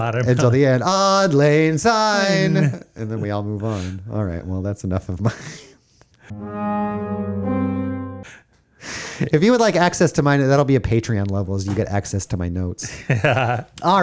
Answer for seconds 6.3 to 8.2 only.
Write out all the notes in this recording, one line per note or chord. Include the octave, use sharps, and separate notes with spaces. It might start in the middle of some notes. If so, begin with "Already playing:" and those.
Already playing: G#2
G#3
G2
C4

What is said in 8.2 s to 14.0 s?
If you would like access to mine, that'll be a Patreon levels. You get access to my notes. all